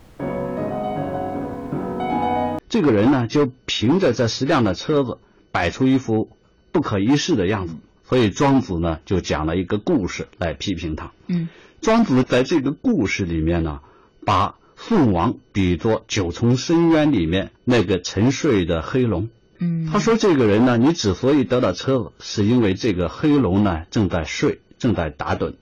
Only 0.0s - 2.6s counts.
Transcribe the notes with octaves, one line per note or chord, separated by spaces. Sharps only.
C#2 C#3 F#3 B3 C#5
G#1 G#2 G#3 D#5
F#5
F#5
G#1 F#2 C#3 F#3 C#5
F#5
C#2 C#3 B3
D#2 C#3 F#3 B3
F#5
F#2 D#3 B3 G#5
F#5
D#5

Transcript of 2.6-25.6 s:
这个人呢，就凭着这十辆的车子，摆出一副不可一世的样子。所以庄子呢，就讲了一个故事来批评他。嗯庄子在这个故事里面呢，把宋王比作九重深渊里面那个沉睡的黑龙。嗯，他说：“这个人呢，你之所以得到车子，是因为这个黑龙呢正在睡，正在打盹。